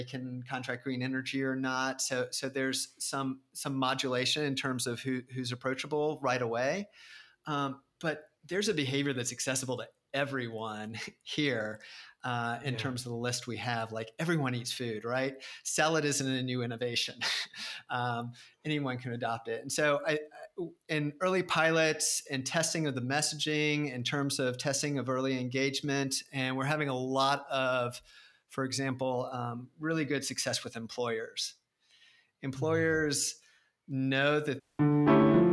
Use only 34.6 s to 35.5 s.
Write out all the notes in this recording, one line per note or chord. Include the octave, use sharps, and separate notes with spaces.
D3
A3 C#4 E4 G4
F3